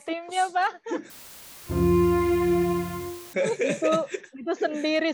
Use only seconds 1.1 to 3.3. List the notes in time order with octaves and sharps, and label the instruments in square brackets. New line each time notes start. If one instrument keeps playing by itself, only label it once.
[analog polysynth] C#2 F#2 F3 [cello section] F4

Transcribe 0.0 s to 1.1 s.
timnya Pak.